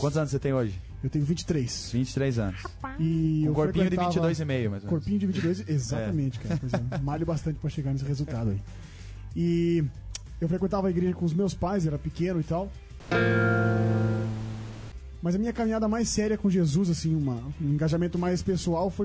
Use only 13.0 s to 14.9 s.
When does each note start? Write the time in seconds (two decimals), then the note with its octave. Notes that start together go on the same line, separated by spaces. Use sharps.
13.11 A2 F3 A#3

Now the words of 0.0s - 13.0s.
Quantos anos você tem hoje? Eu tenho 23. 23 anos. E Um corpinho de frequentava- 22 e meio, mais ou menos. Corpinho de 22, exatamente, cara. Pois é, malho bastante pra chegar nesse resultado aí. E eu frequentava a igreja com os meus pais, era pequeno e tal.